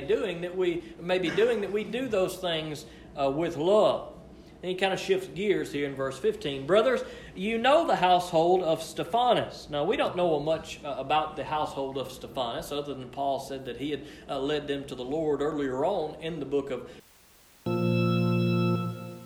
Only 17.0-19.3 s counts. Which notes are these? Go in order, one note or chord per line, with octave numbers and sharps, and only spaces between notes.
A#2 F3 E6